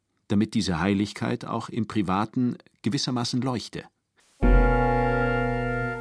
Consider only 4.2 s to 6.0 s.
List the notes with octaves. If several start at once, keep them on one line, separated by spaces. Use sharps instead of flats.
F1 B2 C#4 A#4 F5 A5